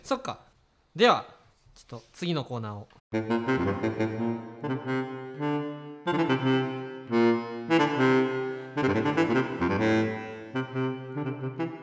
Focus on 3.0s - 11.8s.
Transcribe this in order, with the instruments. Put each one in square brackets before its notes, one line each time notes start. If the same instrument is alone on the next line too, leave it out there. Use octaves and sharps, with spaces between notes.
[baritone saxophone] A2
A#2
C3
F2
G2
A2
A2
A#2
D3
C3
C3
D3
F3
D3
E3
C3
C3
A#2
E3
D3
C3
D3
C3
G2
A2
D3
E3
A#2
C3
F2
G2
A2
C3
C3
D3
C3
C3
E3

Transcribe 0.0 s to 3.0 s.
そっか。ではちょっと次のコーナーを。